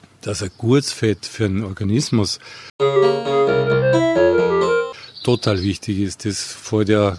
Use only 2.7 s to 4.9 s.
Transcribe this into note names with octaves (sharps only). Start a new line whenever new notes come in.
C#3 G#4
G#4
G4
A#3
C#3 G#4
C2 A#4
C2 A#4
C5
E4
E5
F2 C#5
A#4
F2
G4
C4
A#4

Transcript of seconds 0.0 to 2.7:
Dass ein gutes Fett für den Organismus